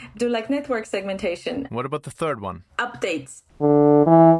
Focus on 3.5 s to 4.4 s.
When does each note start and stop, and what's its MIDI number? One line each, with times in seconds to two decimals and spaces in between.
3.61 4.02 50
4.06 4.32 52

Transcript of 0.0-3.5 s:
Do like network segmentation. What about the third one? Updates,